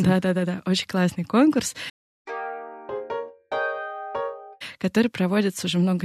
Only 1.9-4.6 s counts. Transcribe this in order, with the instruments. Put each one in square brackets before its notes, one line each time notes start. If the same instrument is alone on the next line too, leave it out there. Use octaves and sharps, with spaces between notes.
[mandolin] A#3 D#4 G4
[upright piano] G#4 C5
A#4 C#5
[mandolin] G#4 D#5 G5 [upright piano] A#4 C#5
[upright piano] A#4 C#5